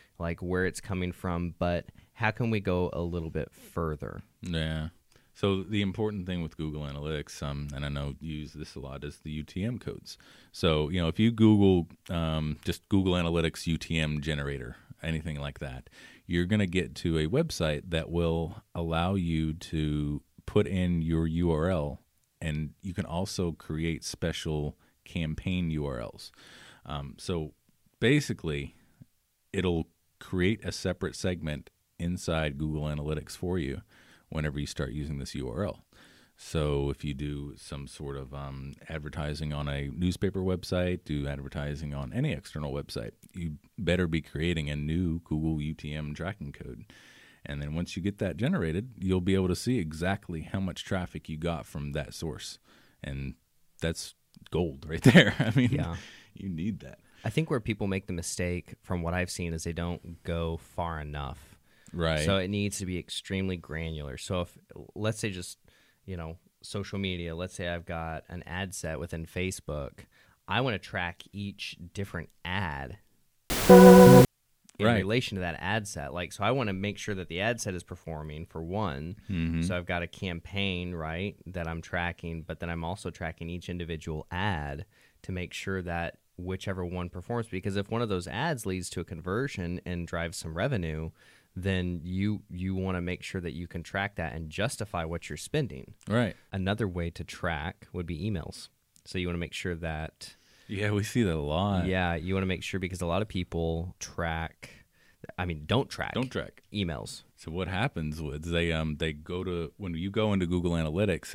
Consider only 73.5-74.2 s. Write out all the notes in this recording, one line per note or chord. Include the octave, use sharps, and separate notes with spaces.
F#3 B4
C3